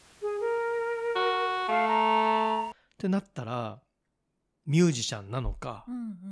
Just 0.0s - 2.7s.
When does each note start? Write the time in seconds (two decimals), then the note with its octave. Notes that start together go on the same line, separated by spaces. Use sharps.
0.22 G#4
0.41 A#4
1.15 F#4
1.69 A3 F5
1.88 A#5